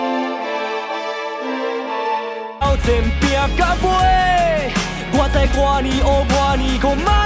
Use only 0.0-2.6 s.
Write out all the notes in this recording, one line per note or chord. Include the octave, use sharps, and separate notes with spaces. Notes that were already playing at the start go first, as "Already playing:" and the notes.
Already playing: C4 F4 A4 D5
A3 E4 A4 D5 G5
E4 A4 D5
C4 E4 A#4 D5
A3 E4 A#4 D5 A5